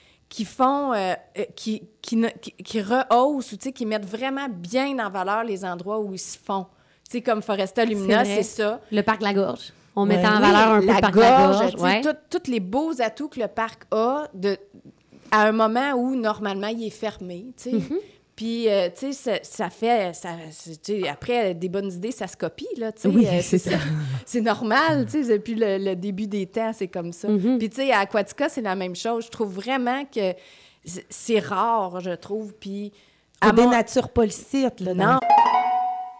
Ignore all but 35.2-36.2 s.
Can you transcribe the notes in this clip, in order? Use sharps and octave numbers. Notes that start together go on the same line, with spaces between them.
F5
G#5
A#5
B5
F#5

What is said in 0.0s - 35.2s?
qui font, euh, euh, qui, qui, qui, qui rehaussent ou tu sais, qui mettent vraiment bien en valeur les endroits où ils se font. Tu sais, comme Foresta Lumina, c'est ça. Le parc de la Gorge. On Ouais. mettait en Oui, valeur un peu la parc la gorge, tous les beaux atouts que le parc a de, à un moment où, normalement, il est fermé, tu sais. Mm-hmm. Puis, euh, tu sais, ça, ça fait... Ça, après, des bonnes idées, ça se copie, là, tu sais. Oui, Euh, c'est ça. c'est normal, tu sais, depuis le, le début des temps, c'est comme ça. Mm-hmm. Puis, tu sais, à Aquatica, c'est la même chose. Je trouve vraiment que c'est- c'est rare, je trouve, puis... On dénature pas le site, là, non,